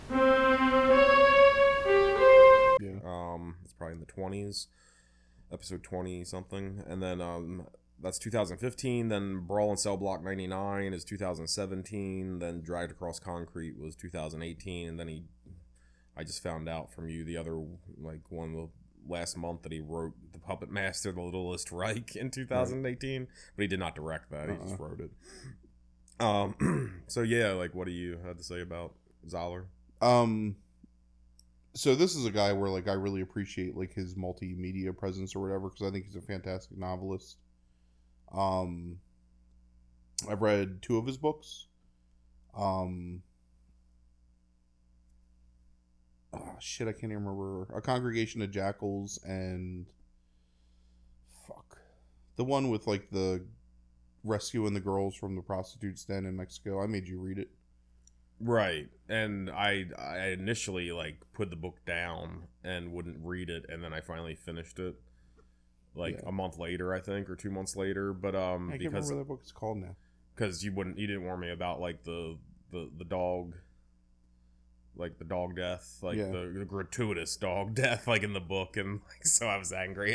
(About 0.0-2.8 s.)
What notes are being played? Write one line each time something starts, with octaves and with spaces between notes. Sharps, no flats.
C4
C#5
G4
C5